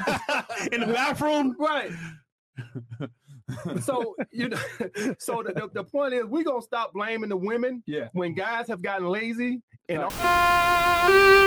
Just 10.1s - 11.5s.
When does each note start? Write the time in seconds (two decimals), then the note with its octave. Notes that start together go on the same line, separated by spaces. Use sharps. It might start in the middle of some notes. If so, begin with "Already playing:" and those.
10.20 F4
11.08 G4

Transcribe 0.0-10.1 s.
In the bathroom. Right. so you know, so the, the, point is we're gonna stop blaming the women Yeah. when guys have gotten lazy and Facts.